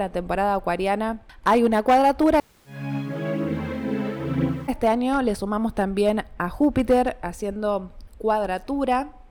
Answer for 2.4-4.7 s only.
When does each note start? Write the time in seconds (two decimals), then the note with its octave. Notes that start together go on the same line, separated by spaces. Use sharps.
2.64 C#3 G#3 C#4 G#5
3.02 D#3 G#3 C#4 E4 C#5
3.39 E2 D#3 A3 C4 E4 C5
3.77 C#3 G#3 C4 E4 A4
4.14 D#2 C#3 E3 C4 E4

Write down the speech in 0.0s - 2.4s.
la temporada acuariana hay una cuadratura.